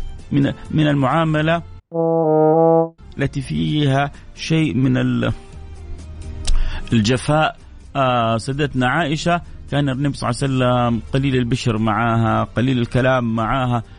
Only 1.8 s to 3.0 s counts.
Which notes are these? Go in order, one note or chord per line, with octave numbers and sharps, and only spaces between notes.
E3
D#3
E3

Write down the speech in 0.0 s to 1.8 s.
من من المعاملة